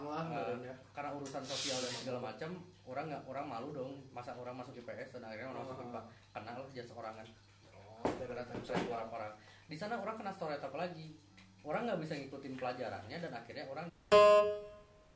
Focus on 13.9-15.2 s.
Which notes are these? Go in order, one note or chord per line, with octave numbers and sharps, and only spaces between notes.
G#3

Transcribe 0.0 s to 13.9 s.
lah barunya karena urusan sosial dan segala macam orang nggak orang malu dong masa orang masuk IPS dan akhirnya orang masuk Ah. IPA karena lo jadi seorangan. Oh karena stereotip orang-orang di sana orang kena stereotip lagi? Orang nggak bisa ngikutin pelajarannya dan akhirnya orang